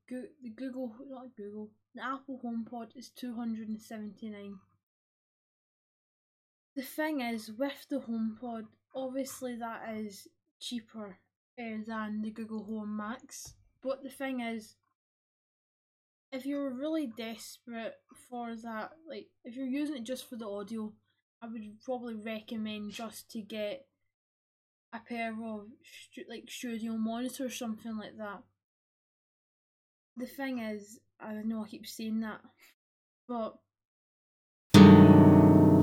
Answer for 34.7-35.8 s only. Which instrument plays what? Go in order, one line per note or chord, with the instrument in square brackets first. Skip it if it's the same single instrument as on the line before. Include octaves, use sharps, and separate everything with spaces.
[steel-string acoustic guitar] G2 C3 D#3 F#3 G#3 A3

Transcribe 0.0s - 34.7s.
Go- the Google not Google the Apple HomePod is two hundred and seventy nine. The thing is, with the HomePod, obviously that is cheaper uh, than the Google Home Max. But the thing is, if you're really desperate for that, like if you're using it just for the audio, I would probably recommend just to get a pair of like studio monitors, or something like that the thing is, I know I keep saying that, but